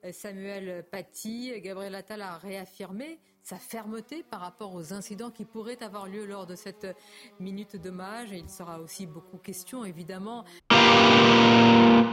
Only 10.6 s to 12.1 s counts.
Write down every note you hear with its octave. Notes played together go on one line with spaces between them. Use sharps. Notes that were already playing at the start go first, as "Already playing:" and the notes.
A#3 F4 G4 B4 F5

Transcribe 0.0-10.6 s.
Samuel Paty. Gabriel Attal a réaffirmé sa fermeté par rapport aux incidents qui pourraient avoir lieu lors de cette minute d'hommage. Il sera aussi beaucoup question, évidemment,